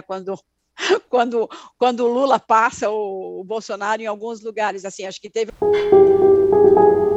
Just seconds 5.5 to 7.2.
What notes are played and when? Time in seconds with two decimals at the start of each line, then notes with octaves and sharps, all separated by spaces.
5.62 G#4
5.92 G4
6.22 G4
6.52 G#4
6.64 G4
6.77 G#4